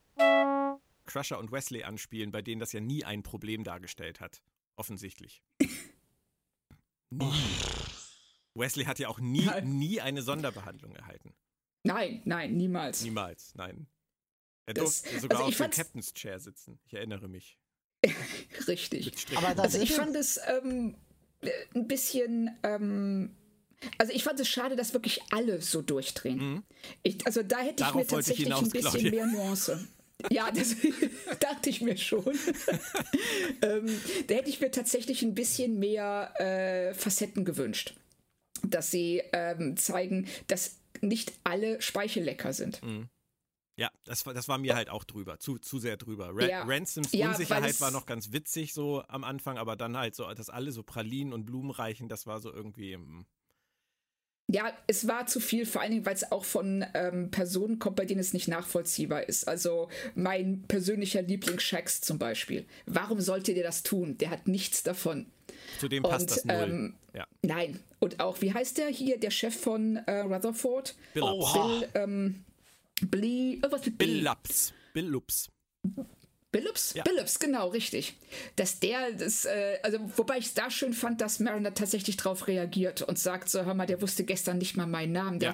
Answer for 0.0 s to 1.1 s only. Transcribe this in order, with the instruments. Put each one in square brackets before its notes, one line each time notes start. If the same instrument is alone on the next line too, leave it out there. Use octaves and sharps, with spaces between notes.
[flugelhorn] C#4 [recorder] E5